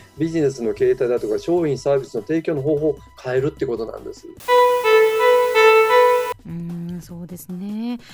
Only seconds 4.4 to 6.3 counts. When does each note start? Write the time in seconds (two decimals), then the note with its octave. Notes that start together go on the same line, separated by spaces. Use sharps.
4.48 B4
4.84 A4
5.19 B4
5.55 A4
5.90 B4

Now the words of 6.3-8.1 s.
うんそうですね、